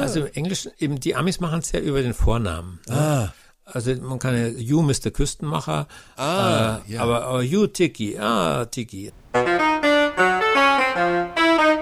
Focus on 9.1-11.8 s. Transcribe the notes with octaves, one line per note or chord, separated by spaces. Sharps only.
B2
F3
D#4
D4
F#3
A4
C#4
C4
F3
E4
D#4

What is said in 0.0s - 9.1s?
also im Englischen, eben die Amis machen es ja über den Vornamen. Ne? ah, Also man kann ja You Mr. Küstenmacher, Ah, äh, ja. aber oh, You Tiki, ah Tiki.